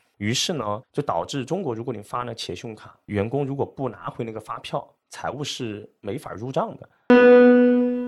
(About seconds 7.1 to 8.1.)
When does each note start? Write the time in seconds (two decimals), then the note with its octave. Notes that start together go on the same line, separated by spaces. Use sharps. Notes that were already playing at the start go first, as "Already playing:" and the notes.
Already playing: B3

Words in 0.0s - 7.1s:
于是呢，就导致中国如果你发了企业信用卡，员工如果不拿回那个发票，财务是没法入账的。